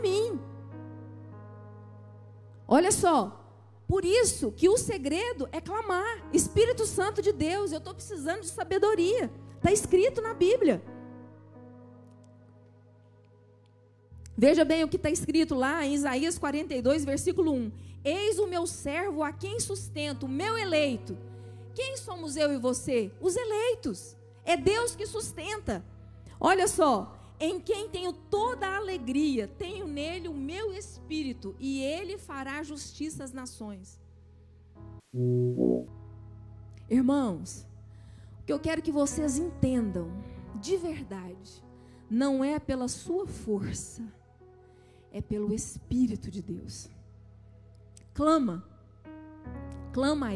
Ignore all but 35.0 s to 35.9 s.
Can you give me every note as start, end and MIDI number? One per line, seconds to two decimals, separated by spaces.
35.14 35.49 47
35.55 35.75 35